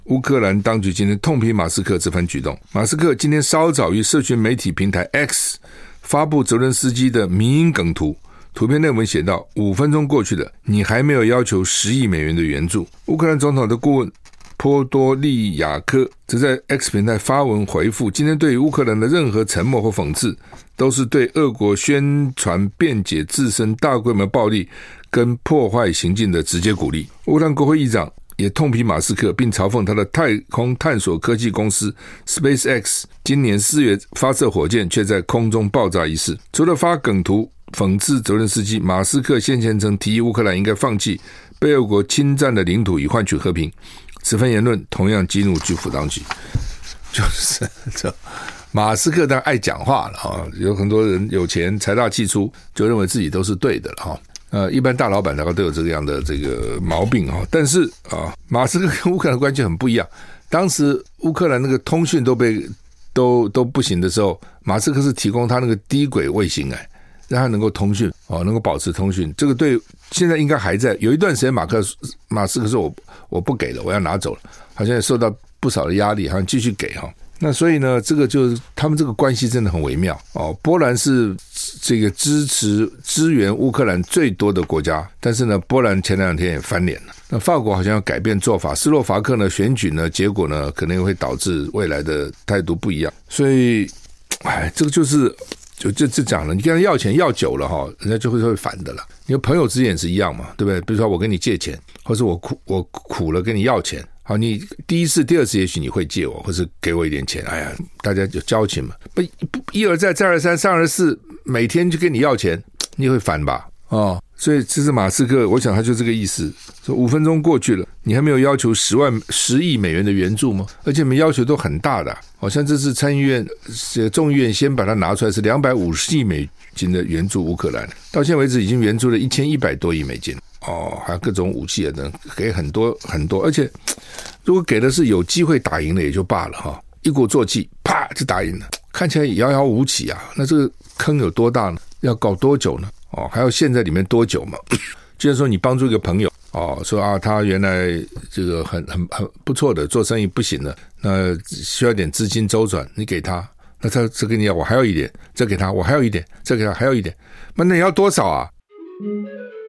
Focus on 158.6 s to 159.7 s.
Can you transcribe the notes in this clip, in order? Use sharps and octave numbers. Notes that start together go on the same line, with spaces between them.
G#4
E4
F#4
G#3 G#4
C#5
B4
A4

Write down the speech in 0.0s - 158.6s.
乌克兰当局今天痛批马斯克这番举动。马斯克今天稍早于社群媒体平台 X 发布泽伦斯基的迷因梗图。图片内文写道：“五分钟过去了，你还没有要求十亿美元的援助。”乌克兰总统的顾问 波多利亚科则在 X 平台发文回复：“今天对于乌克兰的任何沉默或讽刺，都是对俄国宣传辩解自身大规模暴力跟破坏行径的直接鼓励。”乌克兰国会议长也痛批马斯克，并嘲讽他的太空探索科技公司 SpaceX 今年四月发射火箭却在空中爆炸一事。除了发梗图。讽刺泽连斯基，马斯克先前曾提议乌克兰应该放弃被俄国侵占的领土以换取和平。此番言论同样激怒基辅当局。就是这，马斯克当然爱讲话了啊，有很多人有钱财大气粗，就认为自己都是对的了哈。呃，一般大老板大概都有这个样的这个毛病哈。但是啊，马斯克跟乌克兰关系很不一样。当时乌克兰那个通讯都被都都不行的时候，马斯克是提供他那个低轨卫星哎。让他能够通讯哦，能够保持通讯，这个对现在应该还在。有一段时间，马克马斯克说：“我我不给了，我要拿走了。”好像也受到不少的压力，好像继续给哈。那所以呢，这个就是他们这个关系真的很微妙哦。波兰是这个支持支援乌克兰最多的国家，但是呢，波兰前两天也翻脸了。那法国好像要改变做法，斯洛伐克呢选举呢结果呢可能会导致未来的态度不一样。所以，哎，这个就是。就这这讲了，你跟他要钱要久了哈，人家就会会烦的了。你朋友之间也是一样嘛，对不对？比如说我跟你借钱，或是我苦我苦了跟你要钱，好，你第一次、第二次也许你会借我，或是给我一点钱。哎呀，大家就交情嘛，不不一而再再而三三而四，每天就跟你要钱，你会烦吧？哦。所以这是马斯克，我想他就这个意思。说五分钟过去了，你还没有要求十万十亿美元的援助吗？而且你们要求都很大的，好像这次参议院、众议院先把它拿出来，是两百五十亿美金的援助乌克兰。到现在为止，已经援助了一千一百多亿美金。哦，还有各种武器啊等，给很多很多。而且如果给的是有机会打赢的也就罢了哈，一鼓作气，啪就打赢了，看起来遥遥无期啊。那这个坑有多大呢？要搞多久呢？哦，还要陷在里面多久嘛？就是说，你帮助一个朋友哦，说啊，他原来这个很很很不错的，做生意不行了，那需要点资金周转，你给他，那他再跟你要，我还要一点，再给他，我还要一点，再给他，还要一点，那你要多少啊？